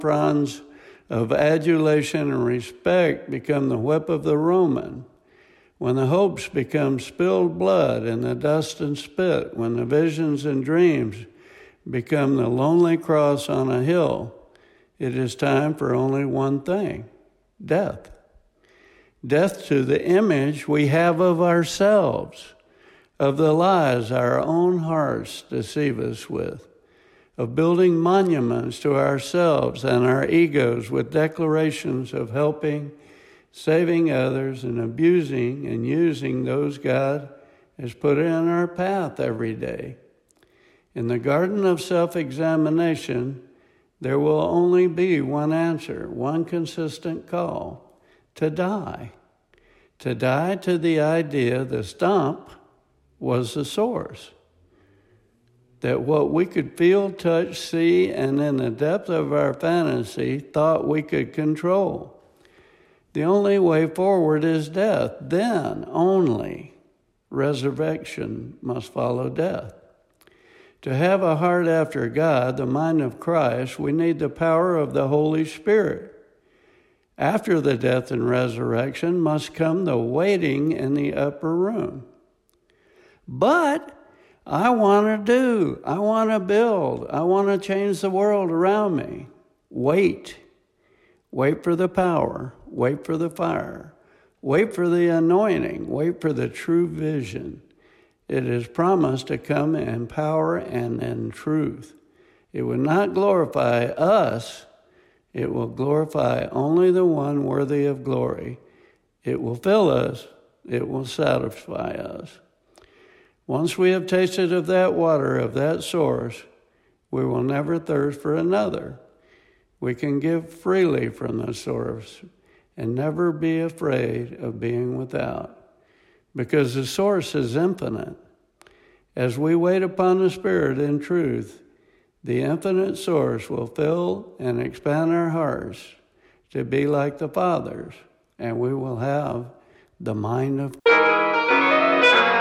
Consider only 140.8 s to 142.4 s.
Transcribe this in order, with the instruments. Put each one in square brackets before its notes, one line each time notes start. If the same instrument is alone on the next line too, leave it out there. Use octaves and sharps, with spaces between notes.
[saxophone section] G#2 E3 G#3 A#4
A#4
G#4
A#4
F#2 E3 B3 B4
C#5
D#5
E5
D#5
B4
B2 F#3 A#3 G#4
G#4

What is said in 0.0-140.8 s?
fronds of adulation and respect become the whip of the Roman, when the hopes become spilled blood and the dust and spit, when the visions and dreams become the lonely cross on a hill, it is time for only one thing death. Death to the image we have of ourselves, of the lies our own hearts deceive us with, of building monuments to ourselves and our egos with declarations of helping, saving others, and abusing and using those God has put in our path every day. In the garden of self examination, there will only be one answer, one consistent call to die. To die to the idea the stump was the source. That what we could feel, touch, see, and in the depth of our fantasy thought we could control. The only way forward is death. Then only resurrection must follow death. To have a heart after God, the mind of Christ, we need the power of the Holy Spirit. After the death and resurrection must come the waiting in the upper room. But I want to do, I want to build, I want to change the world around me. Wait. Wait for the power. Wait for the fire. Wait for the anointing. Wait for the true vision. It is promised to come in power and in truth. It will not glorify us, it will glorify only the one worthy of glory. It will fill us, it will satisfy us. Once we have tasted of that water, of that source, we will never thirst for another. We can give freely from the source and never be afraid of being without, because the source is infinite. As we wait upon the Spirit in truth, the infinite source will fill and expand our hearts to be like the Father's, and we will have the mind of